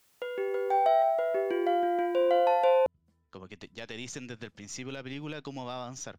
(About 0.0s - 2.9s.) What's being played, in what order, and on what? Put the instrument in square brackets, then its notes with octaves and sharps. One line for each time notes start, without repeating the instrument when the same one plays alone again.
[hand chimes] B4
G4
B4
G5
E5
E5
B4
G4
F4
F5
F4
F4
C5
F5
A5
C5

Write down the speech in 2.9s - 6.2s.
Como que ya te dicen desde el principio de la película cómo va a avanzar.